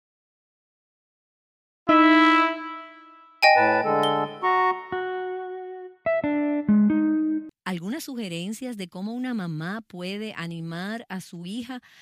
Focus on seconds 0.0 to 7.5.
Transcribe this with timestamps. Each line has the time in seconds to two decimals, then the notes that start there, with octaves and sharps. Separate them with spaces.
1.89 D#4 E4 E5
3.43 D#5 G5 G#5
3.56 A2 B4 A5
3.85 D3 G#3 A4
4.03 G7
4.43 F#4 A#5 C#6
4.92 F#4
6.06 E5
6.24 D4
6.69 G#3
6.90 D#4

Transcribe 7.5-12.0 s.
algunas sugerencias de cómo una mamá puede animar a su hija